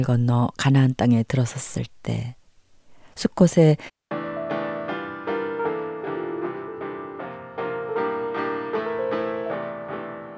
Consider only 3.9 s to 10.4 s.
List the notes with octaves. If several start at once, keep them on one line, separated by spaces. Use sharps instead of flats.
E2 E3 A3 D4 D5
D5
E5
E2 E3 A3 D4 D5
E3 G3 D4 F4
E3 G3 D4 F4 A#4
A#4
E2 E3 A#3 D4 A4
E2 E3 A#3 D4 G4
F4
E4
C3 E3 G3 D4 F4
G4
A4
C3 E3 G3 D4 G4
C3 F3 A#3 F4
C3 F3 A#3 F4 A#4
A4
A2 G3 A#3 D4 G4 A#4
A2 G3 A#3 D4 G4
A2 E3 A3 E4 A4
A#4
C5
A2 E3 A3 E4
E5
E2 C3 E3 A3 D5
E2 C3 E3 A3